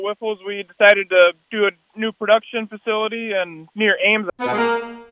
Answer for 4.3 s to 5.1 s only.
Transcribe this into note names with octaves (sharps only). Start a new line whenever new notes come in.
B3
B2
G#3
A#3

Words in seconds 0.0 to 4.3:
Wyffels. We decided to do a new production facility in near Ames,